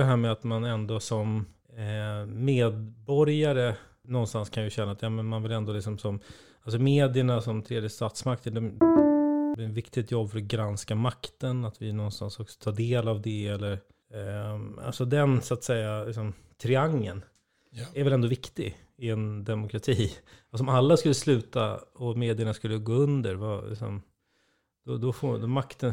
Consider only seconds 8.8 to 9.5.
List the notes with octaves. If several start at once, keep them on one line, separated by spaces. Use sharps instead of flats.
E4
D4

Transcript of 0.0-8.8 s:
här med att man ändå som eh, medborgare någonstans kan ju känna att ja, men man vill ändå liksom som, alltså medierna som tredje statsmakten,